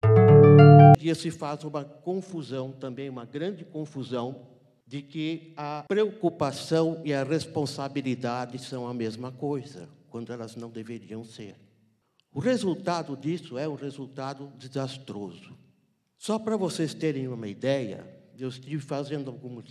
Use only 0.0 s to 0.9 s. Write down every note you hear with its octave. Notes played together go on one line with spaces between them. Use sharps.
A2
F#3
D3
D5
F5
G5